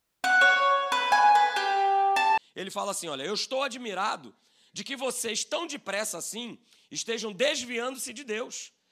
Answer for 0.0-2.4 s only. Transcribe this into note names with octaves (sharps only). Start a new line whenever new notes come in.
F#5
C#5
B4
G#5
B4
G4
A5